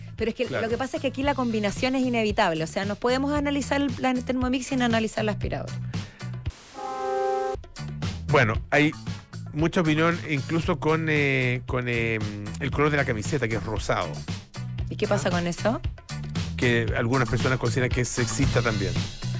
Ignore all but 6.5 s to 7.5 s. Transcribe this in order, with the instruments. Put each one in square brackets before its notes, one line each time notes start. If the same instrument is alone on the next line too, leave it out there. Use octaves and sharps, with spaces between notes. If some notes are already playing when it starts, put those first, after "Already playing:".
[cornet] C4 [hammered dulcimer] G4 G#4 E5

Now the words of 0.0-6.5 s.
Pero es que Claro. lo que pasa es que aquí la combinación es inevitable. O sea, no podemos analizar la Thermomix sin analizar la aspiradora.